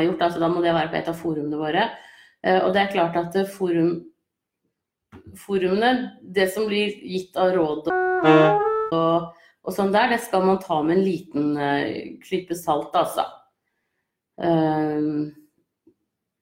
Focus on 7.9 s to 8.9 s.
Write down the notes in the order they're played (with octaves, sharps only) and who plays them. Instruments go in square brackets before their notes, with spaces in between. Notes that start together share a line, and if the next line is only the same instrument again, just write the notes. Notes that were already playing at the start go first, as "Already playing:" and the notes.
Already playing: [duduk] F#4
[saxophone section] D#3 [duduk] E4
[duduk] G#4
G#4
A4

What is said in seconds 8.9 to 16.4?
og, og sånn der, det skal man ta med en liten klype salt, altså. Uh,